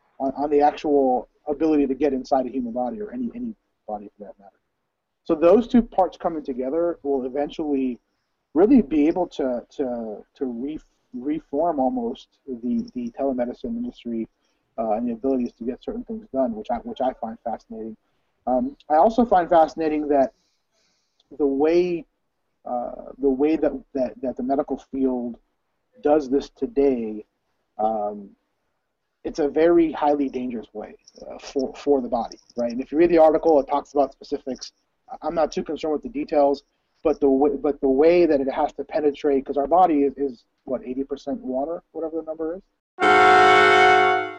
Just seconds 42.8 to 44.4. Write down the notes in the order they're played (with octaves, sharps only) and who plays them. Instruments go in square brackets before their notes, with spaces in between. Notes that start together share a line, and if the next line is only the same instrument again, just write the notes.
[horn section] G#2 F#4 A4 F5 F#5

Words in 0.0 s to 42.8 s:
on, on the actual ability to get inside a human body or any, any body for that matter. So those two parts coming together will eventually really be able to, to, to re, reform almost the, the telemedicine industry uh, and the abilities to get certain things done, which I which I find fascinating. Um, I also find fascinating that the way uh, the way that, that that the medical field does this today, um, it's a very highly dangerous way uh, for for the body, right? And if you read the article, it talks about specifics. I'm not too concerned with the details, but the way, but the way that it has to penetrate, because our body is, is what 80% water, whatever the number is.